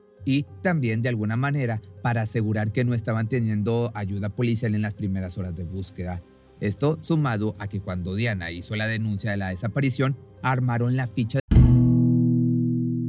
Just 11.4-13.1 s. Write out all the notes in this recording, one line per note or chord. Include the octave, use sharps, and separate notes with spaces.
B2 E3